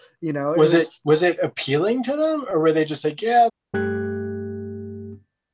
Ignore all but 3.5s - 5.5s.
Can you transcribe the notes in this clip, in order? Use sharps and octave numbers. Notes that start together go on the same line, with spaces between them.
G2 A3 G4 F#6 G#6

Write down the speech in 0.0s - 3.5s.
You know, Was it was it appealing to them, or were they just like, yeah,